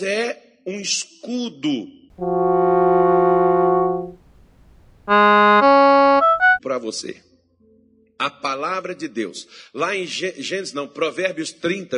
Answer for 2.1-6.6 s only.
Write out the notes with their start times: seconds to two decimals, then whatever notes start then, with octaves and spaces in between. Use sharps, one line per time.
2.20 F3 F#4
5.10 G#3
5.62 C#4
6.21 E5
6.41 F#5